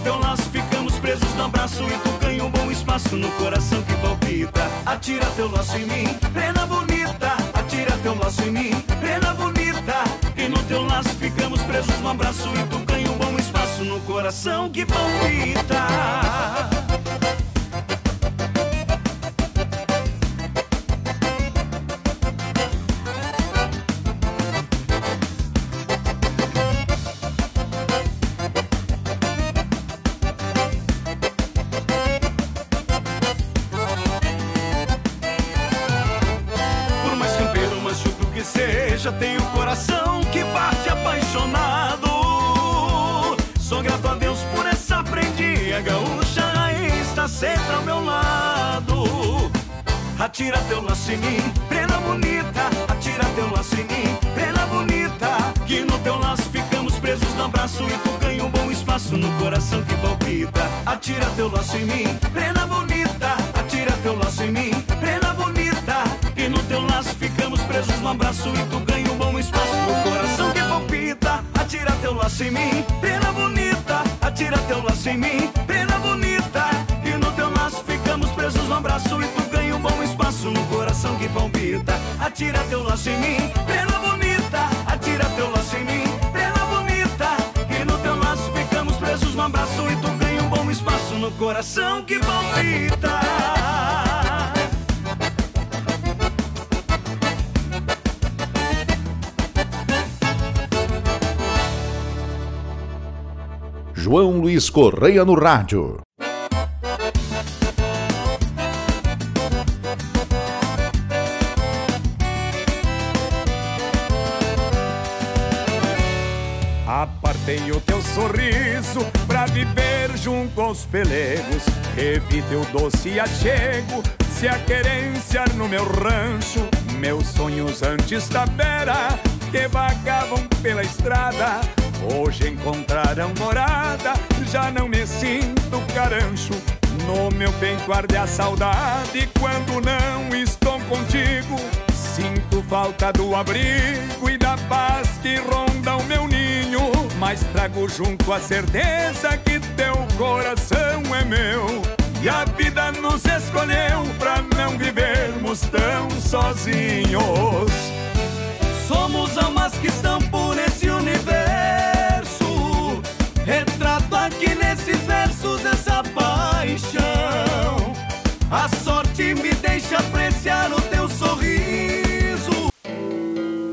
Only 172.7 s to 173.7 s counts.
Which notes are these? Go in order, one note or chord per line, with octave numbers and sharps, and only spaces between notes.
A2 E3 G3
F#3
F3